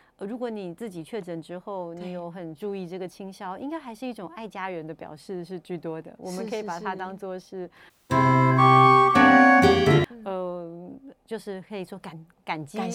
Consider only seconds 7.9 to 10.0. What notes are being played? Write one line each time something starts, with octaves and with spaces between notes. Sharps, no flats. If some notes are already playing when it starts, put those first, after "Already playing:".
C3 E4 C5
G4 C#6
A#3 C4 D4 C#5 F#5
A#3 G4 F#5
D3 F4 E5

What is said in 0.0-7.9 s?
如果你自己确诊之后，你有很注意这个清消，应该还是一种爱家人的表示是居多的。我们可以把它当做是，